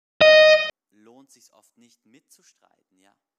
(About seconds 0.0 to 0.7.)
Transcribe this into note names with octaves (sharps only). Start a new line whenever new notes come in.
D#5